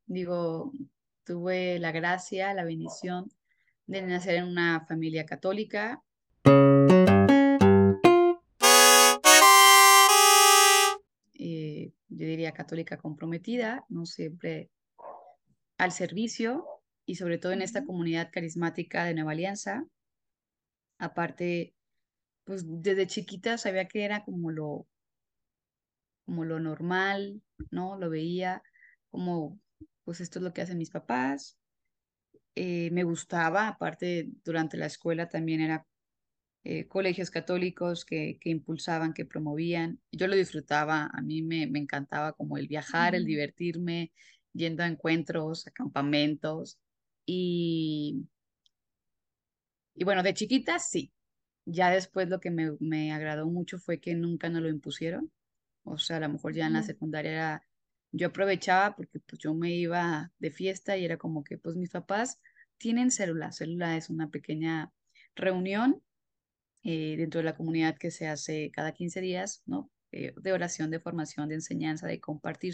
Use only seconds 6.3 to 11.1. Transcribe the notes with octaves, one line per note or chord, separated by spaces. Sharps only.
C#3
F#3
G2
C#4
G2
F4
B3 G#4 C#5
D#4 F#4 C#5
G4 C6
G4 G#4